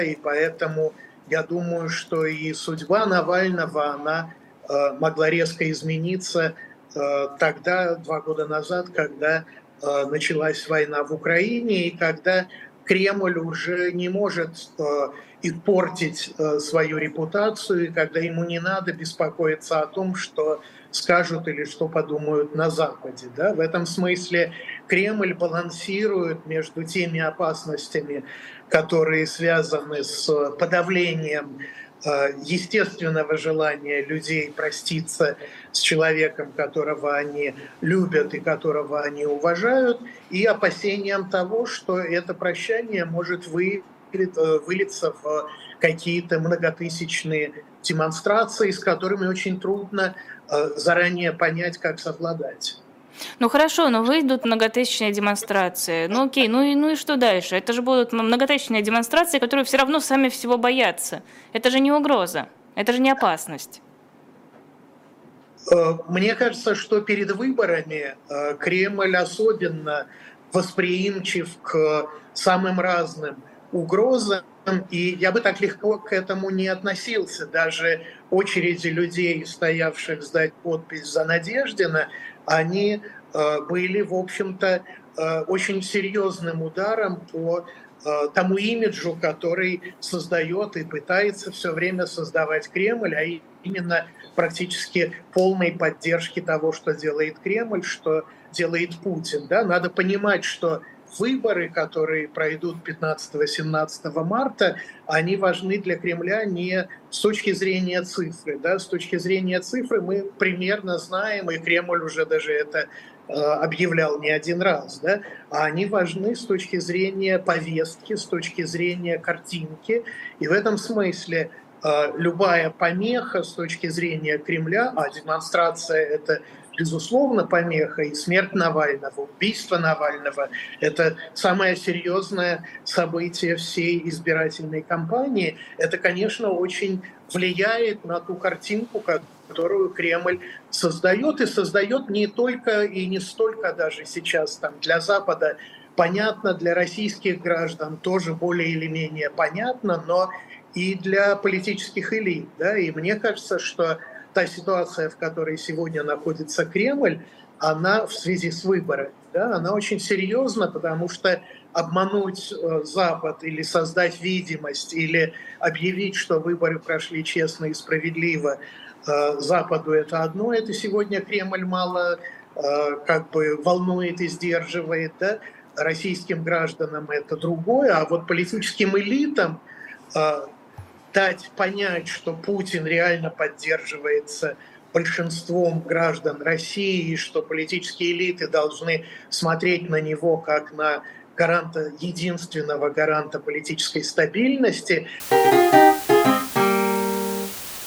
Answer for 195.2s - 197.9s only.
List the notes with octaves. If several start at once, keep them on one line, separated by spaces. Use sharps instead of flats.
G4 A#4
G4
F4 G#4
D#4 G4
F4 G#4
G#3 C4
G3 A#3